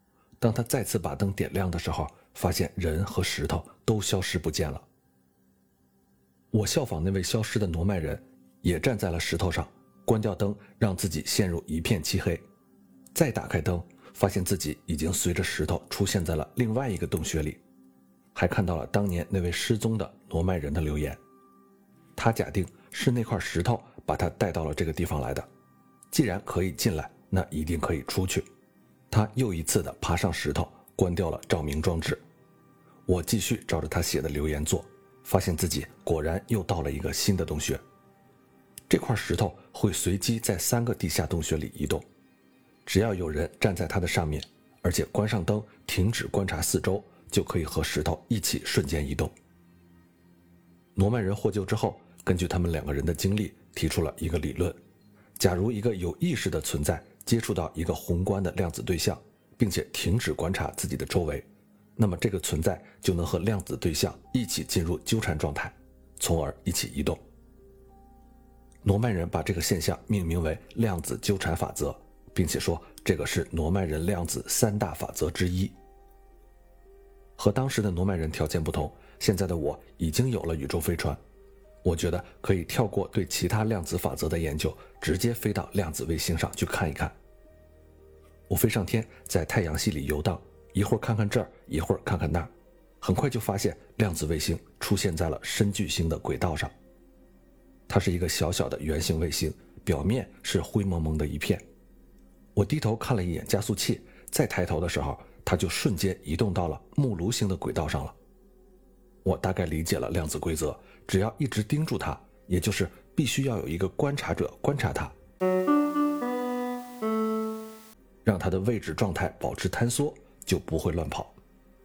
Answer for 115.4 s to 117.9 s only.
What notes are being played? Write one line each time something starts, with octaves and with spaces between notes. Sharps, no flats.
F#3
D4
D4
B3
A3